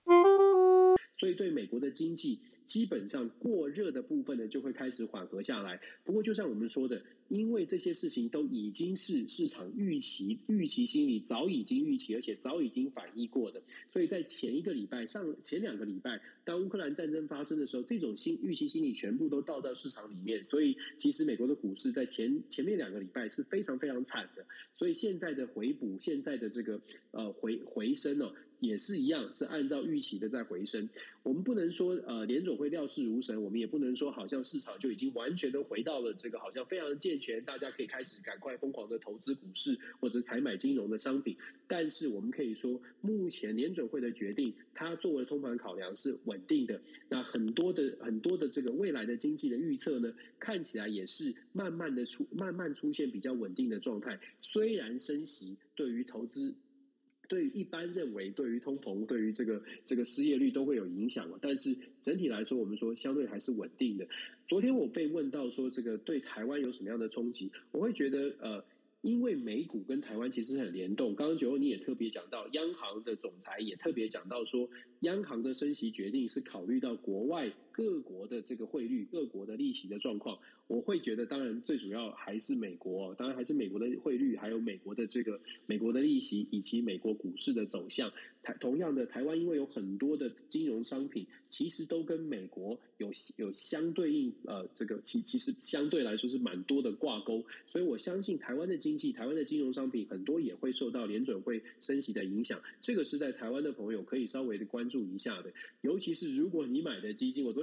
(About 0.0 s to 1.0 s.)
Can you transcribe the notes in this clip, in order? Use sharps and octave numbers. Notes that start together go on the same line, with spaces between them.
F4
G4
G4
F#4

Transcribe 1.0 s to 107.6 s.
所以对美国的经济，基本上过热的部分呢，就会开始缓和下来。不过就像我们说的，因为这些事情都已经是市场预期预期心理早已经预期，而且早已经反映过的。所以在前一个礼拜上前两个礼拜，当乌克兰战争发生的时候，这种新预期心理。全部都倒到市场里面，所以其实美国的股市在前前面两个礼拜是非常非常惨的，所以现在的回补，现在的这个呃回回升呢。也是一样，是按照预期的在回升。我们不能说呃联总会料事如神，我们也不能说好像市场就已经完全的回到了这个好像非常健全，大家可以开始赶快疯狂的投资股市或者采买金融的商品。但是我们可以说，目前联准会的决定，它作为通盘考量是稳定的。那很多的很多的这个未来的经济的预测呢，看起来也是慢慢的出慢慢出现比较稳定的状态。虽然升息对于投资。对于一般认为，对于通膨，对于这个这个失业率都会有影响，但是整体来说，我们说相对还是稳定的。昨天我被问到说，这个对台湾有什么样的冲击？我会觉得，呃，因为美股跟台湾其实很联动。刚刚九欧你也特别讲到，央行的总裁也特别讲到说，央行的升息决定是考虑到国外。各国的这个汇率、各国的利息的状况，我会觉得，当然最主要还是美国，当然还是美国的汇率，还有美国的这个美国的利息，以及美国股市的走向。台同样的，台湾因为有很多的金融商品，其实都跟美国有有相对应，呃，这个其其实相对来说是蛮多的挂钩，所以我相信台湾的金济、台湾的金融商品很多也会受到联准会升息的影响。这个是在台湾的朋友可以稍微的关注一下的，尤其是如果你买的基金，我昨。